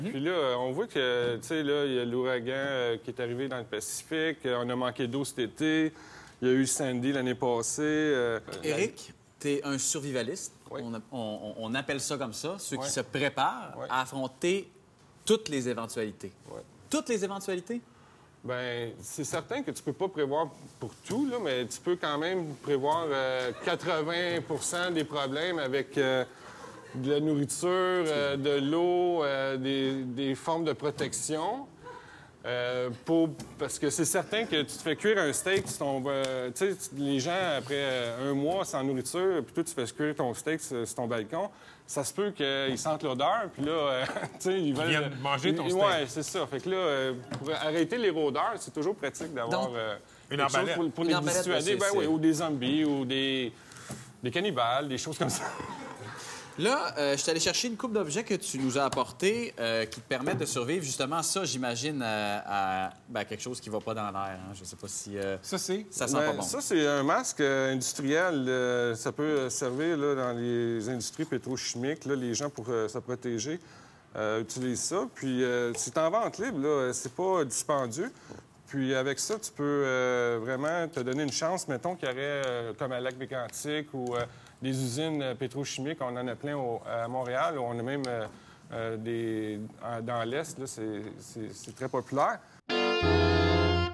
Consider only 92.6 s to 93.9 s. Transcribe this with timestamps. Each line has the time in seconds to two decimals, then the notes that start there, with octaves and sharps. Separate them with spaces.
92.70 B2 G3 B3 F4 A4
93.02 F2 C3 E3 D4 G#4